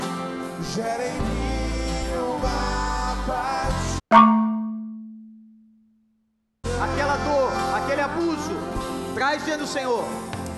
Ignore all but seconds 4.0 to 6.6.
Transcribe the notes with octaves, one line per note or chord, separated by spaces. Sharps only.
A3 E5 A#5 C#6 D6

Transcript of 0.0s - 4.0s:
Gera em mim uma paixão.